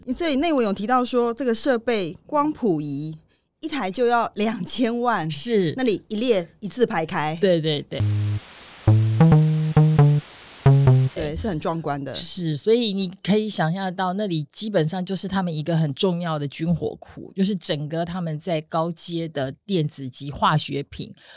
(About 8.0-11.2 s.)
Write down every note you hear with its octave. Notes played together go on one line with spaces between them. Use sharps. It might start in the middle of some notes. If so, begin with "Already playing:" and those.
Already playing: G#2
A2
E3
D#3
D#3
D3
C#3
C3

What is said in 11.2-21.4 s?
对，是很壮观的。是，所以你可以想象到，那里基本上就是他们一个很重要的军火库，就是整个他们在高阶的电子及化学品